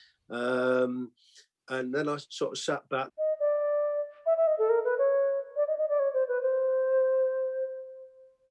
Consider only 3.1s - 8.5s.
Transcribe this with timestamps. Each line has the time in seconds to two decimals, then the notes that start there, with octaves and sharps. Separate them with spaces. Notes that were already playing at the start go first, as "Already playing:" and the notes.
3.18 D#5
3.40 D5
4.26 E5
4.37 E5
4.47 D#5
4.58 A4
4.69 A#4
4.84 B4
4.98 C#5
5.56 D5
5.67 D#5
5.78 D#5
5.89 D5
5.99 C#5
6.14 C5
6.28 B4
6.42 C5